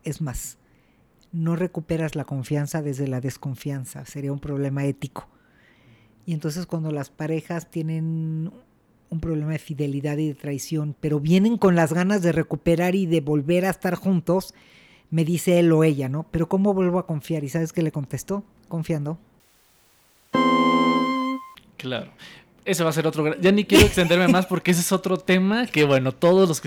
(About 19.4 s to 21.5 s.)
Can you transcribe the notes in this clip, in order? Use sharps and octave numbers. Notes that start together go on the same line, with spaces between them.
E2 C4 C6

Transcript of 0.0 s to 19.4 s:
Es más, no recuperas la confianza desde la desconfianza, sería un problema ético. Y entonces cuando las parejas tienen un problema de fidelidad y de traición, pero vienen con las ganas de recuperar y de volver a estar juntos, me dice él o ella, ¿no? Pero ¿cómo vuelvo a confiar? ¿Y sabes qué le contestó? Confiando.